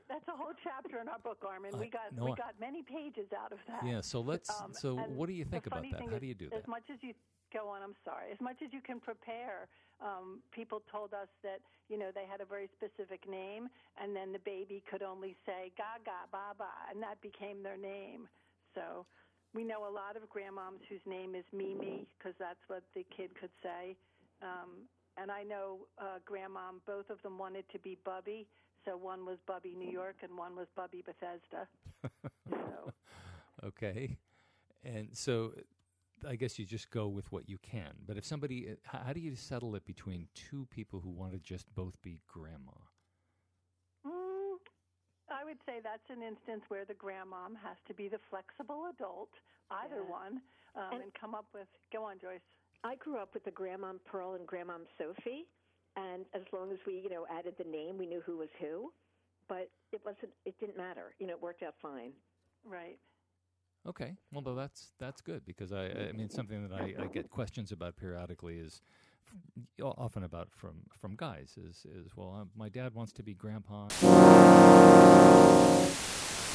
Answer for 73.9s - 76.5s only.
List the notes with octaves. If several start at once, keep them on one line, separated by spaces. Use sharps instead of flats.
F#2 A#2 D#3 F3 F#3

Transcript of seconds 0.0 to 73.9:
That's a whole chapter in our book, Armin. I- we got no, we got many pages out of that. Yeah, so let's. Um, so what do you think about that? How is, do you do that? As much as you go on, I'm sorry. As much as you can prepare, um, people told us that you know they had a very specific name, and then the baby could only say Gaga, Baba, and that became their name. So we know a lot of grandmoms whose name is Mimi because that's what the kid could say. Um, and I know uh, grandmom, both of them wanted to be Bubby. So one was Bubby New York and one was Bubby Bethesda. so Okay, and so I guess you just go with what you can. But if somebody, how do you settle it between two people who want to just both be grandma? Mm, I would say that's an instance where the grandmom has to be the flexible adult, either Yeah. one, um, And- and, come up with. Go on, Joyce. I grew up with the grandmom Pearl and grandmom Sophie, and as long as we, you know, added the name, we knew who was who. But it wasn't. It didn't matter. You know, it worked out fine. Right. Okay, well, though that's that's good because I, I mean, something that I, I get questions about periodically is often about from from guys is is well, uh, my dad wants to be grandpa